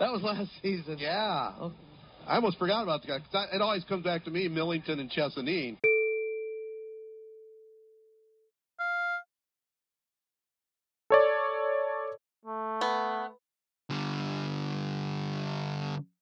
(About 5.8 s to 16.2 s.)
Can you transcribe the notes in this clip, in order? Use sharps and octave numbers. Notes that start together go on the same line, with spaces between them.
A4 D7
F5
A4 C#5 D5
A3
B3
D3 G3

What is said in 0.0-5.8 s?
That was last season. Yeah. I almost forgot about the guy. 'cause I- it always comes back to me, Millington and Chesaning.